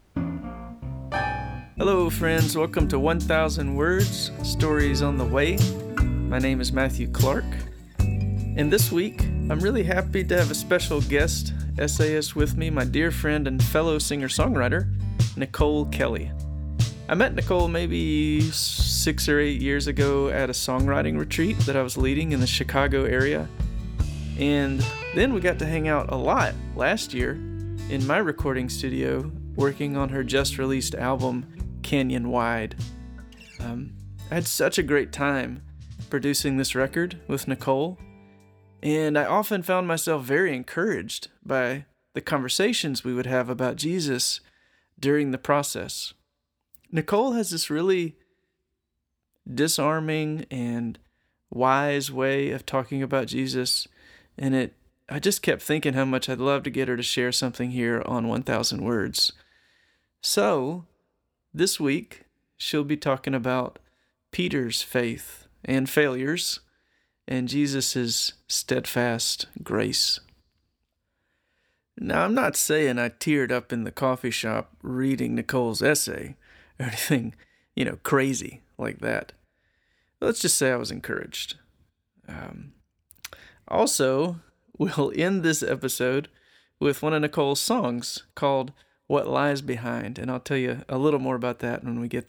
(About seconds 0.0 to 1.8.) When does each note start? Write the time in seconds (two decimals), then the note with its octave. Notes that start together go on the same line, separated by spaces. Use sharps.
0.16 E2 C#4 D4
0.41 A#1 A#3
0.82 C2
1.12 B1 G#2 C#3 D5 G5 G#5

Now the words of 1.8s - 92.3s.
Hello, friends. Welcome to 1000 Words Stories on the Way. My name is Matthew Clark. And this week, I'm really happy to have a special guest essayist with me, my dear friend and fellow singer songwriter, Nicole Kelley. I met Nicole maybe six or eight years ago at a songwriting retreat that I was leading in the Chicago area. And then we got to hang out a lot last year in my recording studio working on her just released album, Canyon Wide. Um, I had such a great time producing this record with Nicole, and I often found myself very encouraged by the conversations we would have about Jesus during the process. Nicole has this really disarming and wise way of talking about Jesus, and it I just kept thinking how much I'd love to get her to share something here on 1000 Words. So, this week, she'll be talking about Peter's faith and failures and Jesus' steadfast grace. Now, I'm not saying I teared up in the coffee shop reading Nicole's essay or anything, you know, crazy like that. Let's just say I was encouraged. Um, also, we'll end this episode with one of Nicole's songs called what lies behind, and I'll tell you a little more about that when we get